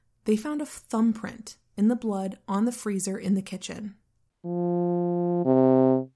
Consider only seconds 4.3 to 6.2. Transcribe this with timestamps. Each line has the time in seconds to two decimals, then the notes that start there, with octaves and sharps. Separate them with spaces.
4.46 F3
5.45 C3